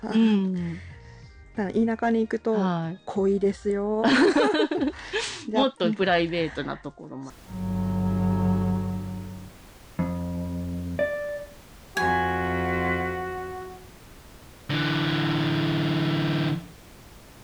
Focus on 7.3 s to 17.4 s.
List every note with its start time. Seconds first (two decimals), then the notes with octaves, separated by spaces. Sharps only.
7.48 G1 F#3
9.99 F2
10.99 D5
11.97 F2 F#4 G#5
14.70 D3 E3